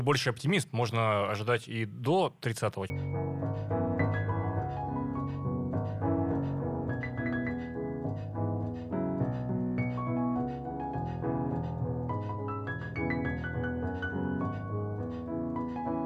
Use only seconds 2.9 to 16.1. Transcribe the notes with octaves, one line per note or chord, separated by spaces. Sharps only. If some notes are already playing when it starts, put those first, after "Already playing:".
Already playing: F#1 C#7
F#2 E3
G#1
F#2 E3 B3 E4
G#1 B6
G#6
F#2 E3 B5
F#5
C#2 F#5
G#5
C#3 G#3 B3
B5
F#1 C#6
E2 B2 F#3
G#1
F#2 E3 C#4 E4
F#1
E2 C#3 E3
B1 G#6
B6
B2 B3 E4 G#6
B6
G#6
E2 B6
C#3 E3 G#3
G#1
G#2 E3 B3
E2
C#3 F#3 E4
B1
B2 F#3
B1 C#7
C#6
B2 B3 E4
G#5
C#2 F#5
C#3 E3 F#5
G#5
E1 G#5
E2 C#3 E3 G#3
E1
E2 B2
G#2 B5
B5
G#3 C#4
E6
E1 G#6
G#6
E2 C#3 E3 B3 C#7
B6
E1 G#6
F#6
E2 B2
F#6
F#2
F#6
C#3 F#3 B3
G#1 C#6
G#2 G#3
E2
C#3 E3 B3 E4
E2 B5
G#5
E3 C#4 E4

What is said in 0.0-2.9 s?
больше оптимист, можно ожидать и до 30